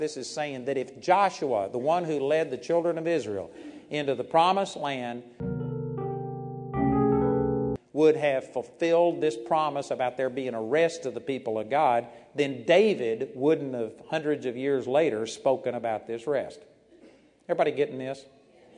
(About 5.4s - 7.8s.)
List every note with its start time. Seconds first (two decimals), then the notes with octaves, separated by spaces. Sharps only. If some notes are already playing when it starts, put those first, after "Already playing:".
Already playing: D2 C3 D#3 F#3 B3 A#4
5.60 A4
5.98 G4
6.74 C#2 C3 F3 A3 C#4 G4
6.92 G#4
7.12 A4
7.22 B4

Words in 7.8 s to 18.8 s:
would have fulfilled this promise about there being a rest of the people of God, then David wouldn't have, hundreds of years later, spoken about this rest. Everybody getting this?